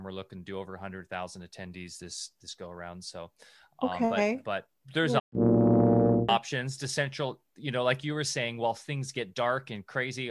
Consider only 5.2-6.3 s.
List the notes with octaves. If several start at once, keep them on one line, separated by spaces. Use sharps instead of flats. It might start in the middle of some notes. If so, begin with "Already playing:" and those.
B1 A#2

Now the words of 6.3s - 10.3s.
options to central, you know, like you were saying, while things get dark and crazy